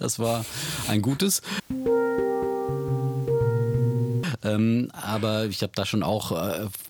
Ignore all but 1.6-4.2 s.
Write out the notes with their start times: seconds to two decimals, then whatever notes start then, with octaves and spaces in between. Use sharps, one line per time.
1.70 C4
1.86 A#4
2.18 G4
2.42 G4
2.69 C#3
2.88 C3
3.28 A#4
3.41 A#2
3.74 B2